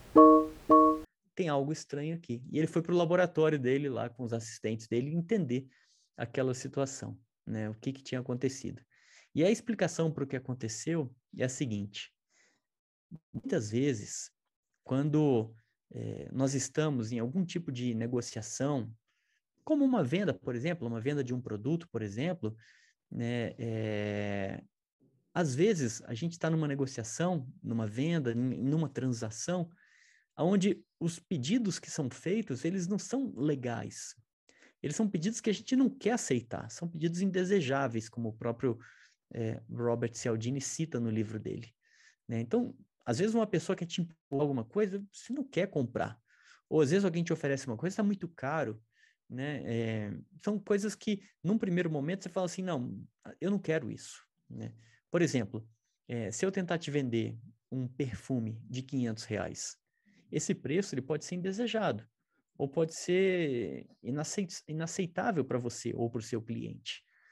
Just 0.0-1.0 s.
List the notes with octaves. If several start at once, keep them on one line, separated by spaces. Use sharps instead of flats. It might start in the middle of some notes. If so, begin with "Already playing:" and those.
D#4 A#4 D#5 C#6
D#4 A#4 D#5 C#6